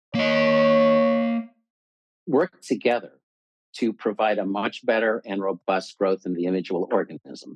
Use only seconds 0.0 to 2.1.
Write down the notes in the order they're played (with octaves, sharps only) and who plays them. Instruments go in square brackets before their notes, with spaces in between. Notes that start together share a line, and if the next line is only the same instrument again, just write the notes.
[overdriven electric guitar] A#3 D#5 [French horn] C#5